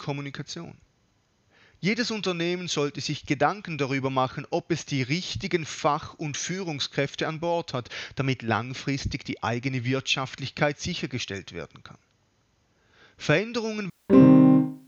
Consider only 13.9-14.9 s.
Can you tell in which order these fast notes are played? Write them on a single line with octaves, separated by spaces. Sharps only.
G3 C4 C3 D#3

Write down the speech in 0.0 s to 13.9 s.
Kommunikation. Jedes Unternehmen sollte sich Gedanken darüber machen, ob es die richtigen Fach- und Führungskräfte an Bord hat, damit langfristig die eigene Wirtschaftlichkeit sichergestellt werden kann. Veränderungen